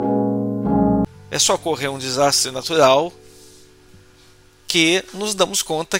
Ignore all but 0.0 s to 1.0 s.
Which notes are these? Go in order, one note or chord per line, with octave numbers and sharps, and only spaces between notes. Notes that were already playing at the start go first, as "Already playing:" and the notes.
Already playing: A#2 G#3 C#4 F#4 B4
B1 A#2 F3 G#3 C#4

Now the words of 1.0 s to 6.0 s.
É só ocorrer um desastre natural que nos damos conta